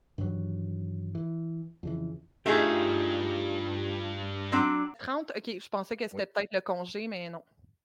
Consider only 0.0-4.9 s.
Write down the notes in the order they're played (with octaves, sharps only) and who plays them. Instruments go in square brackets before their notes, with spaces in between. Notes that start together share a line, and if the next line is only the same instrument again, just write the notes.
[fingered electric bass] G2 D#3 E3 F#3
E3
F2 C#3 E3
[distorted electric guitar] G2 [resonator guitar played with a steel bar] A3 D#4 G#4 [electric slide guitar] F4 G4
[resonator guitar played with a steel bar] F#3 C4 D4